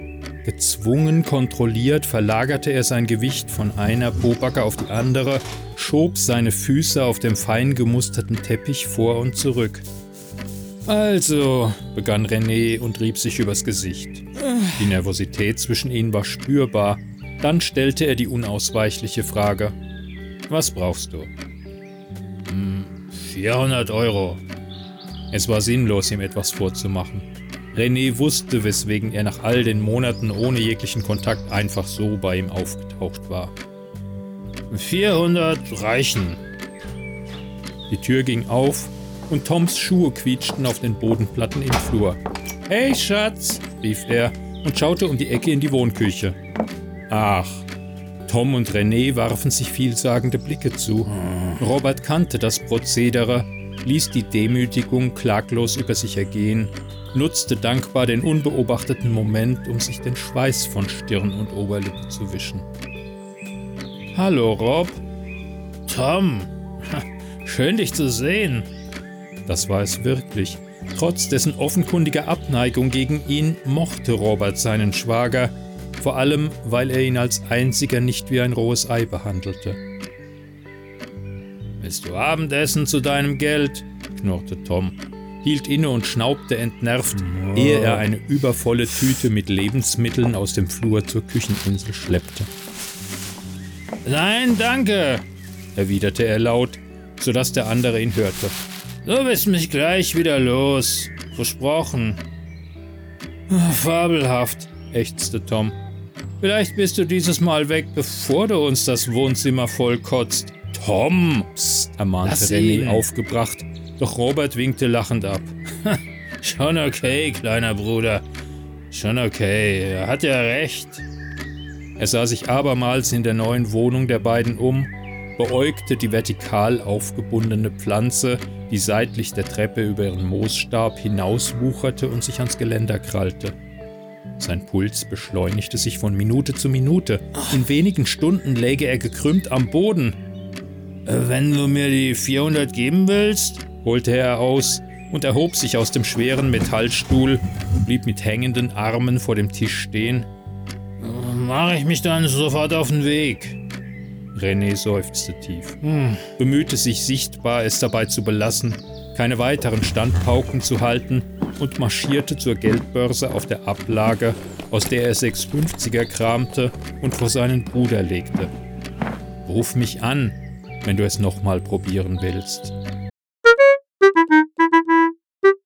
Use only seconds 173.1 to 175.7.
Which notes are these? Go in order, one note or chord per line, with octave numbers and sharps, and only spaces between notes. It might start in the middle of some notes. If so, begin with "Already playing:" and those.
A#4
C#5
G4
E4
D#4
E4
E4
E4
G4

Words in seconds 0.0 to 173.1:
Gezwungen, kontrolliert verlagerte er sein Gewicht von einer Pobacke auf die andere, schob seine Füße auf dem fein gemusterten Teppich vor und zurück. Also, begann René und rieb sich übers Gesicht. Die Nervosität zwischen ihnen war spürbar. Dann stellte er die unausweichliche Frage: Was brauchst du? 400 Euro. Es war sinnlos, ihm etwas vorzumachen. René wusste, weswegen er nach all den Monaten ohne jeglichen Kontakt einfach so bei ihm aufgetaucht war. 400 reichen. Die Tür ging auf und Toms Schuhe quietschten auf den Bodenplatten im Flur. Hey Schatz, rief er und schaute um die Ecke in die Wohnküche. Ach, Tom und René warfen sich vielsagende Blicke zu. Robert kannte das Prozedere, ließ die Demütigung klaglos über sich ergehen, nutzte dankbar den unbeobachteten Moment, um sich den Schweiß von Stirn und Oberlippe zu wischen. Hallo, Rob. Tom, Schön dich zu sehen. Das war es wirklich. Trotz dessen offenkundiger Abneigung gegen ihn mochte Robert seinen Schwager, vor allem weil er ihn als einziger nicht wie ein rohes Ei behandelte. Willst du Abendessen zu deinem Geld? knurrte Tom, hielt inne und schnaubte entnervt, oh. ehe er eine übervolle Tüte mit Lebensmitteln aus dem Flur zur Kücheninsel schleppte. Nein, danke, erwiderte er laut, sodass der andere ihn hörte. Du bist mich gleich wieder los. Versprochen. Fabelhaft, ächzte Tom. Vielleicht bist du dieses Mal weg, bevor du uns das Wohnzimmer vollkotzt. Psst, ermahnte René aufgebracht, doch Robert winkte lachend ab. Schon okay, kleiner Bruder. Schon okay, er hat ja recht. Er sah sich abermals in der neuen Wohnung der beiden um, beäugte die vertikal aufgebundene Pflanze, die seitlich der Treppe über ihren Moosstab hinauswucherte und sich ans Geländer krallte. Sein Puls beschleunigte sich von Minute zu Minute. In wenigen Stunden läge er gekrümmt am Boden. Wenn du mir die 400 geben willst, holte er aus und erhob sich aus dem schweren Metallstuhl und blieb mit hängenden Armen vor dem Tisch stehen. Mache ich mich dann sofort auf den Weg. René seufzte tief, hm. bemühte sich sichtbar, es dabei zu belassen, keine weiteren Standpauken zu halten und marschierte zur Geldbörse auf der Ablage, aus der er 650er kramte und vor seinen Bruder legte. Ruf mich an, wenn du es nochmal probieren willst.